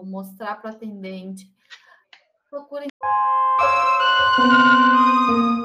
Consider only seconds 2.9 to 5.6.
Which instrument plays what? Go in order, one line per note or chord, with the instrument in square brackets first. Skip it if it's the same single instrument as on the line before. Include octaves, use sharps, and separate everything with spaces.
[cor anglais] C5 [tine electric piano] G#5
[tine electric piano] C#5 F5 D6 [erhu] E6
[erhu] F#6
[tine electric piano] B3 C4 [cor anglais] C5
[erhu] D#6
[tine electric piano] A#3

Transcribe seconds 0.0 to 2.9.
mostrar para o atendente, Procurem